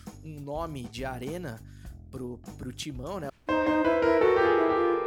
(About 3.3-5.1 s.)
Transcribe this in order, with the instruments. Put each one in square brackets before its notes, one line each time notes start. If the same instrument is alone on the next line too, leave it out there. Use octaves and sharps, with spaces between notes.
[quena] D#4 [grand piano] C5
[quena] D#4 [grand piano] C5
[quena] E4 [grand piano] B4
[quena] E4 [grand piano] A#4
[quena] F#4 [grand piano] A4
[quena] F4 [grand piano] G4
[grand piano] G#4
[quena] E4
[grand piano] G4
[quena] F4